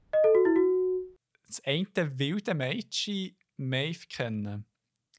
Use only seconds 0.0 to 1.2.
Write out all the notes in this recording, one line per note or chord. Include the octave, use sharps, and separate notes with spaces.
D#5
A4
F#4
E4
F#4